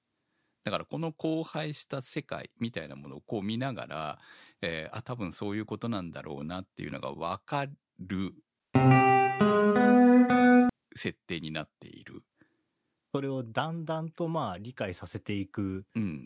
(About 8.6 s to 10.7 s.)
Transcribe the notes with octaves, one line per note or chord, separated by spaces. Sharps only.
C3
G4
G#3
B3
B3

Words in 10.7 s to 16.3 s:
設定になっている。それをだんだんとまあ理解させていくうん。